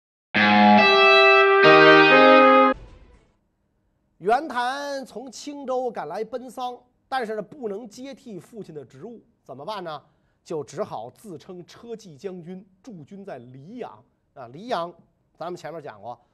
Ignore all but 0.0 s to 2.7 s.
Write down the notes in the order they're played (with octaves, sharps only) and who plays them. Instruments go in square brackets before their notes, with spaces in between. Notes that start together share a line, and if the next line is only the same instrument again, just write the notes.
[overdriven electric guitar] G#2
[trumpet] G4 [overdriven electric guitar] E5
[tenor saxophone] D#3 [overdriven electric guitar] D#4
[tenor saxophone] C4 [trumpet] G#4